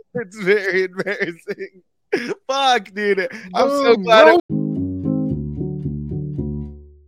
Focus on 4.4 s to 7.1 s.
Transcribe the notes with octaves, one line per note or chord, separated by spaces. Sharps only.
D#3 G#3 C4
F#2
D#3 G#3 C4
D2
D3 F#3
D2
D3 F#3
D2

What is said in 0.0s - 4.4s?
It's very embarrassing. Fuck, dude. I'm so glad.